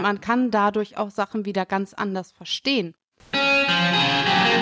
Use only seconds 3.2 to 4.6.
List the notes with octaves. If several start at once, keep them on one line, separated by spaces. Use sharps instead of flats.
C#4
F3
F4 G#4
F#3 G4
F3 A#3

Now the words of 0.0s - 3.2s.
man kann dadurch auch Sachen wieder ganz anders verstehen.